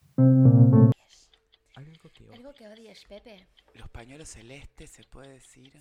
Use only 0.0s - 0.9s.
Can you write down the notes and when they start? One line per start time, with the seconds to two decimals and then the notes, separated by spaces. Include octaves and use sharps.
0.18 C3 C4
0.45 A#2 A#3
0.73 A2 A3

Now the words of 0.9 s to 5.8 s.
Algo que odies. Algo que odies, Pepe. Los pañuelos celestes, ¿se puede decir?